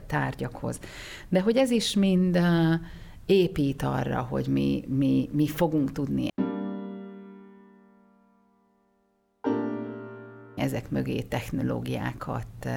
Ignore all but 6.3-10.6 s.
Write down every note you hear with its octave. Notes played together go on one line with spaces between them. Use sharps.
G3 A#3 D4
A#2 A3 D4 G4 A#4